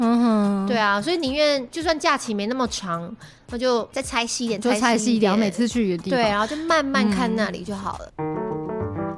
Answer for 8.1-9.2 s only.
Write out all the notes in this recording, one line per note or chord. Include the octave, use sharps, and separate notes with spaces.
D#3
F#3 A3
D#3
F#3 A3
G2
E3 G3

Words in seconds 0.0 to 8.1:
嗯哼，对啊，所以宁愿就算假期没那么长，那就再拆细一点，就拆细一点。每次去一个地方，对，然后就慢慢看那里就好了。